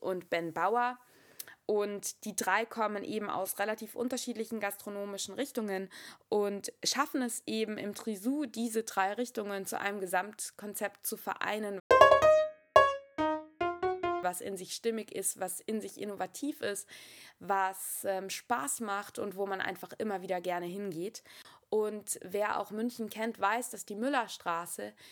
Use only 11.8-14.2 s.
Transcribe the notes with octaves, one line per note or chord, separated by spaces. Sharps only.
C5
C#5
C#5
D#5
C#5
D#4
F4
F#4
F4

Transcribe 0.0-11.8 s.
und Ben Bauer. Und die drei kommen eben aus relativ unterschiedlichen gastronomischen Richtungen und schaffen es eben im Trisou, diese drei Richtungen zu einem Gesamtkonzept zu vereinen,